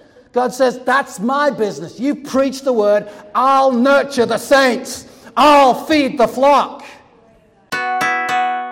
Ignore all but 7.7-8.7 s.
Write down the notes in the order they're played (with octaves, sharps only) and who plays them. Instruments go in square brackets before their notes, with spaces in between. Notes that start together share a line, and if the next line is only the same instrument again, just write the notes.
[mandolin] B3 [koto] F#4
[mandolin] B3 [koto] E4
[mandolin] B3 [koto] F#4